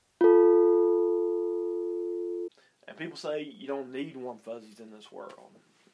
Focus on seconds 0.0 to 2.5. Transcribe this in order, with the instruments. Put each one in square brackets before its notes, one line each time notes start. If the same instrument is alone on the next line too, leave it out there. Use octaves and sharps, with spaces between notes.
[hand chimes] F4 A4